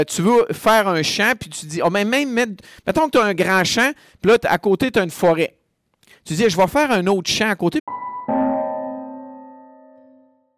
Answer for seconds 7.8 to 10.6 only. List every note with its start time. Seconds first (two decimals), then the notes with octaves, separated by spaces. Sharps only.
7.88 B5
8.28 C4 C#5 D#5 G5 A5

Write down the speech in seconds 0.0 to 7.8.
tu veux faire un champ, puis tu dis, oh, mais même, mettons que tu as un grand champ, puis là, à côté, tu as une forêt. Tu dis, je vais faire un autre champ à côté,